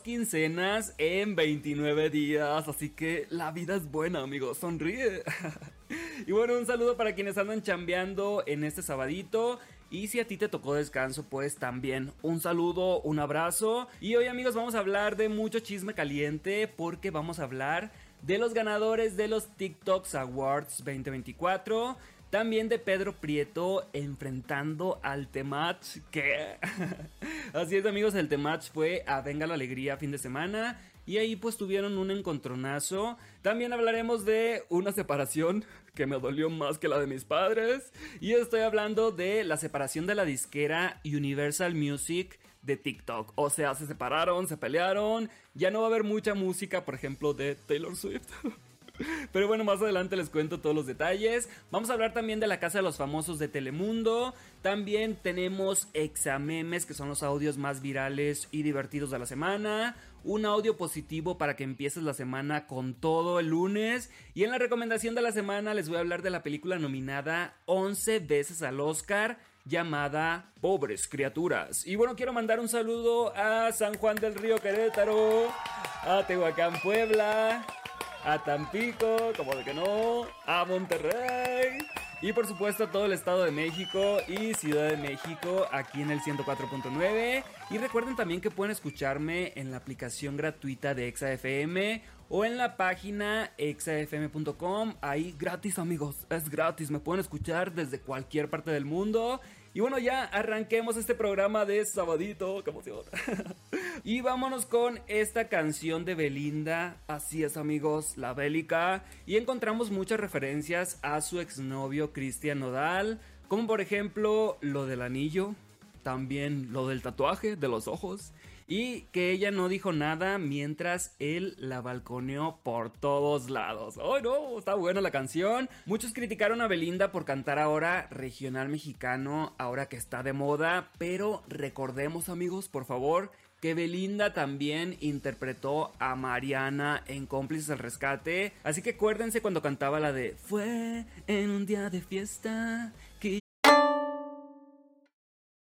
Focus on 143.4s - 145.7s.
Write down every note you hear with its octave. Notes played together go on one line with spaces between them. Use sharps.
C#4 D4 D5